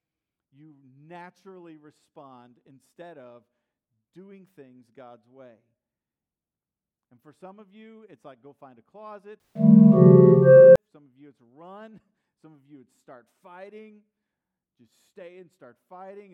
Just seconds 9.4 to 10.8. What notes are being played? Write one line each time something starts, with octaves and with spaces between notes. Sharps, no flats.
D#3 G3 A3
C#3 F3 F#4 G4
C5